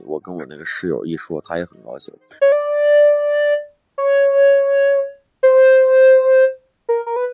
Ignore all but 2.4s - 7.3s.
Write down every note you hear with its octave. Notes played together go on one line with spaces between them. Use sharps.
C#5
D5
C#5
C5
A#4
A#4
B4